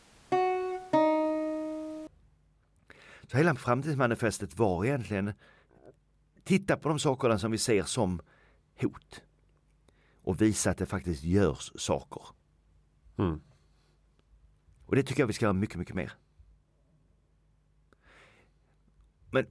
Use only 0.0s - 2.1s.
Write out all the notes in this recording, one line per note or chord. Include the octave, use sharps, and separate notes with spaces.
F#4
D#4